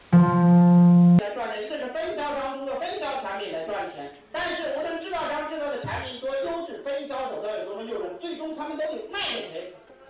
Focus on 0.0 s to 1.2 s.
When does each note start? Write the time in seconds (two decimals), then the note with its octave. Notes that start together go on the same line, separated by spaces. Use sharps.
0.12 F3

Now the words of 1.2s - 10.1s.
来赚钱，一个是分销商通过分销产品来赚钱。但是无论制造商制造的产品多优质，分销手段有多么诱人，最终他们都得卖给谁？